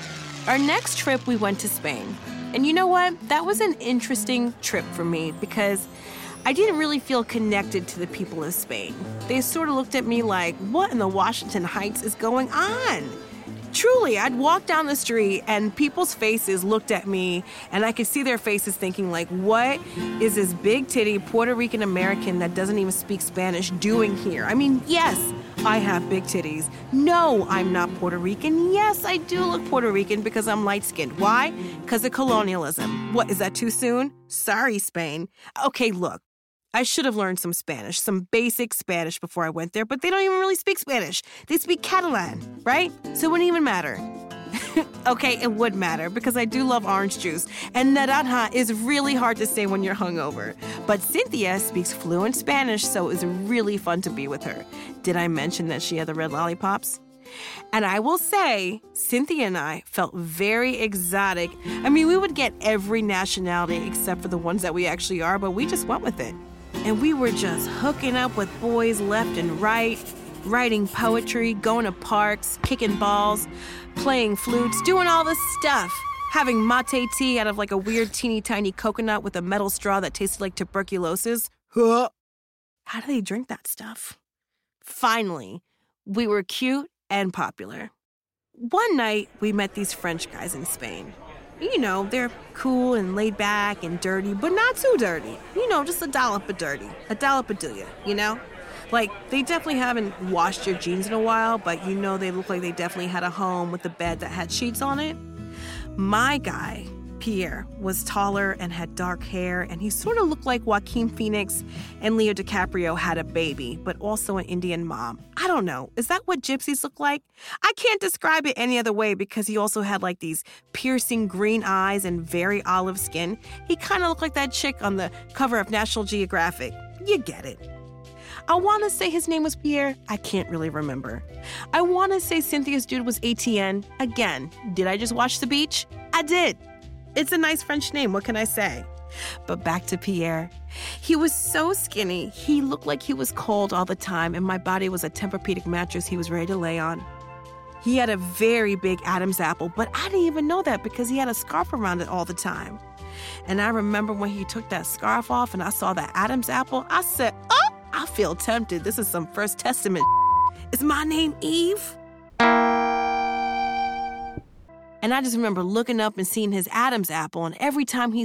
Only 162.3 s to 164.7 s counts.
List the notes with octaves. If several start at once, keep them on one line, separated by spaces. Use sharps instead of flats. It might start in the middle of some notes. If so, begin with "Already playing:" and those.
A#3 E4 G5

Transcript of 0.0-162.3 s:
Our next trip, we went to Spain. And you know what? That was an interesting trip for me because I didn't really feel connected to the people of Spain. They sort of looked at me like, what in the Washington Heights is going on? Truly, I'd walk down the street and people's faces looked at me, and I could see their faces thinking, like, what is this big titty Puerto Rican American that doesn't even speak Spanish doing here? I mean, yes, I have big titties. No, I'm not Puerto Rican. Yes, I do look Puerto Rican because I'm light skinned. Why? Because of colonialism. What, is that too soon? Sorry, Spain. Okay, look, I should have learned some Spanish, some basic Spanish before I went there, but they don't even really speak Spanish. They speak Catalan, right? So it wouldn't even matter. okay, it would matter because I do love orange juice, and naranja is really hard to say when you're hungover. But Cynthia speaks fluent Spanish, so it was really fun to be with her. Did I mention that she had the red lollipops? And I will say, Cynthia and I felt very exotic. I mean, we would get every nationality except for the ones that we actually are, but we just went with it. And we were just hooking up with boys left and right, writing poetry, going to parks, kicking balls, playing flutes, doing all this stuff. Having mate tea out of like a weird teeny tiny coconut with a metal straw that tasted like tuberculosis. Huh. How do they drink that stuff? Finally, we were cute and popular. One night, we met these French guys in Spain you know, they're cool and laid back and dirty, but not too dirty. You know, just a dollop of dirty. A dollop of do ya, you know? Like, they definitely haven't washed your jeans in a while, but you know they look like they definitely had a home with a bed that had sheets on it. My guy Pierre was taller and had dark hair, and he sort of looked like Joaquin Phoenix and Leo DiCaprio had a baby, but also an Indian mom. I don't know. Is that what gypsies look like? I can't describe it any other way because he also had like these piercing green eyes and very olive skin. He kind of looked like that chick on the cover of National Geographic. You get it. I want to say his name was Pierre. I can't really remember. I want to say Cynthia's dude was Etienne. Again, did I just watch the beach? I did. It's a nice French name, what can I say? But back to Pierre. He was so skinny, he looked like he was cold all the time, and my body was a Tempur-Pedic mattress he was ready to lay on. He had a very big Adam's apple, but I didn't even know that because he had a scarf around it all the time. And I remember when he took that scarf off and I saw that Adam's apple, I said, Oh, I feel tempted. This is some First Testament. Is my name Eve?